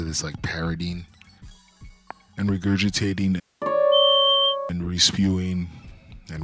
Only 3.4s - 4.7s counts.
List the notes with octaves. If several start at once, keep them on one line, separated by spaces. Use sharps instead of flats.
C#5 D5
G7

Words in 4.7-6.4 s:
and respewing and